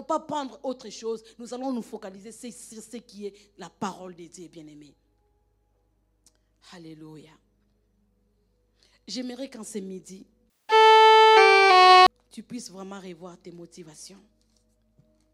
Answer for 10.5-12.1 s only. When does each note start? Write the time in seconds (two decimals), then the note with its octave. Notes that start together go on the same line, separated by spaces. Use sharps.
10.70 A4
11.36 G4
11.70 F#4